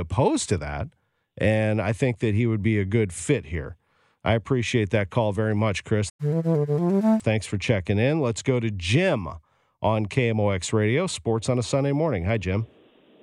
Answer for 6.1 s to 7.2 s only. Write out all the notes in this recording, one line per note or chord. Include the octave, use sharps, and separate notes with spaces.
D3
E3
E3
D3
D3
F3
G3
A3